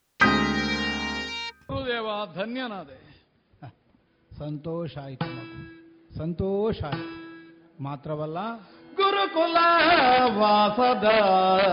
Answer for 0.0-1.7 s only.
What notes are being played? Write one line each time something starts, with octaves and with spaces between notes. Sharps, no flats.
D2 G#3 C4 A#4 D#6 G6 B6